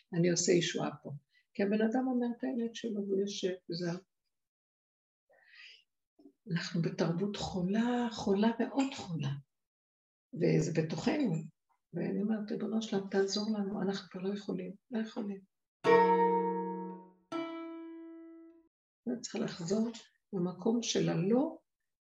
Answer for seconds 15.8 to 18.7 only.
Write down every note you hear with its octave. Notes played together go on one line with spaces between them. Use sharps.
F#3 E4 A4 A#4
E4